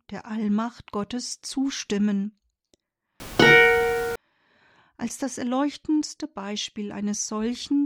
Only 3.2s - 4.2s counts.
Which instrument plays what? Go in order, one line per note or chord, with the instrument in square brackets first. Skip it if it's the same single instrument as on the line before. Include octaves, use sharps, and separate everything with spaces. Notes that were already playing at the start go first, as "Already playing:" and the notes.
[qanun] A#4 F#5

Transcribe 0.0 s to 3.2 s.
der Allmacht Gottes zustimmen.